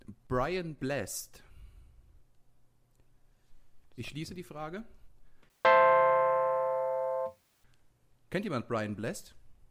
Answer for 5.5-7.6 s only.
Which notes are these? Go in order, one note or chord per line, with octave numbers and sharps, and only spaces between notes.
C5 E5 A5 C6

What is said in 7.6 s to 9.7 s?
Kennt jemand Brian Blast?